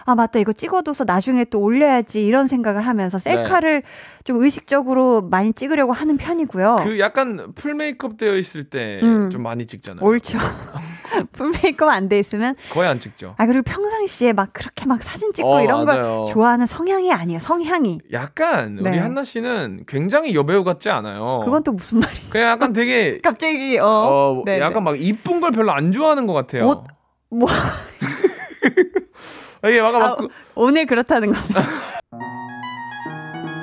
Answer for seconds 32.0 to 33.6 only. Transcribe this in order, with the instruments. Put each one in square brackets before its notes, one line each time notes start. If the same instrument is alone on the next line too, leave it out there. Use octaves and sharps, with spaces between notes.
[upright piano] A#2
[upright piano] B2 [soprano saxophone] A#5
[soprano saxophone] A#5
G#5
B5
A#5
G#5
A#5
[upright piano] D#3 [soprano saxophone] G#5
[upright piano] E3 [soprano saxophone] F#5
[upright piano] D#3 [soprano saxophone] G#5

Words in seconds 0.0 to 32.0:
아, 맞다. 이거 찍어둬서 나중에 또 올려야지. 이런 생각을 하면서 셀카를 좀 의식적으로 많이 찍으려고 하는 편이고요. 그 약간 full 메이크업 되어 있을 때 음. 좀 많이 찍잖아요. 옳죠. full 메이크업 안 돼 있으면. 거의 안 찍죠. 아, 그리고 평상시에 막 그렇게 막 사진 찍고 어, 이런 맞아요. 걸 좋아하는 성향이 아니에요. 성향이. 약간 네. 우리 한나 씨는 굉장히 여배우 같지 않아요. 그건 또 무슨 말이지? 그냥 약간 되게 갑자기, 어. 어, 네, 약간 막 이쁜 걸 별로 안 좋아하는 것 같아요. 옷, 뭐. 이게 약간 막 아, 그- 오늘 그렇다는 거다.